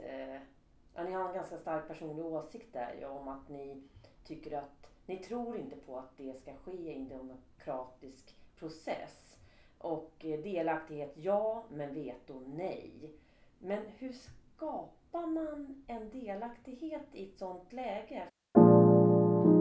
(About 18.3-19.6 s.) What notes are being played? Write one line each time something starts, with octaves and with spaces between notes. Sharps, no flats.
A#2 F3 G#3 D4 F4
F3 G#3 D#4